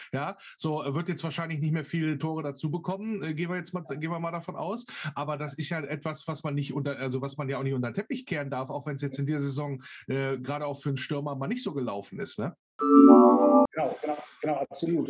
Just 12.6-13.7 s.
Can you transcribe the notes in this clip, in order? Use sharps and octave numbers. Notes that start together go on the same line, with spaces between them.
C#4 A4 D6 E6
A#3 B3 D4 F#4
D5 F5 G5 A5 B5 C#6
B4 D6
C4 D5 G#5 A5 D6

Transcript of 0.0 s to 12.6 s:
Ja. ja, so wird jetzt wahrscheinlich nicht mehr viele Tore dazu bekommen, äh, gehen wir jetzt mal, gehen wir mal davon aus. Aber das ist ja etwas, was man nicht unter, also was man ja auch nicht unter den Teppich kehren darf, auch wenn es jetzt in dieser Saison äh, gerade auch für einen Stürmer mal nicht so gelaufen ist. Ne?